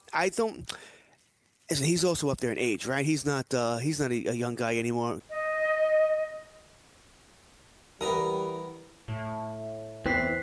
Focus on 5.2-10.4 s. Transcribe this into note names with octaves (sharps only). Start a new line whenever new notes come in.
D#5
E3 G3 B3 A#4 A#5 D#6
A2
E2 E3 C4 F#6 B6 C7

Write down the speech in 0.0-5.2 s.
I don't. He's also up there in age, right? He's not. Uh, he's not a, a young guy anymore.